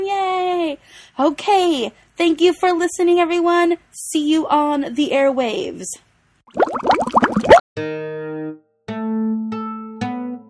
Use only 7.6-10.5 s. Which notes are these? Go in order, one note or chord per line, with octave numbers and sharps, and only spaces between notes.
D#3
A3
A4
B3